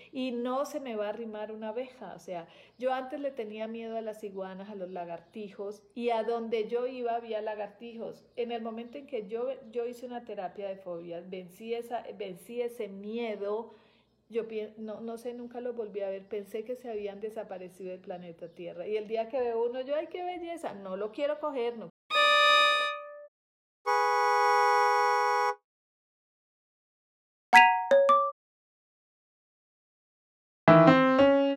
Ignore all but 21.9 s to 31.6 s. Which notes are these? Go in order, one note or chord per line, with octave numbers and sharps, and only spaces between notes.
D5 D#6
G#4 B4 C#6
F#5 A#5 G#6 B6 D#7 F7
C#5
D6
D#3 E3 E4
C4
C#4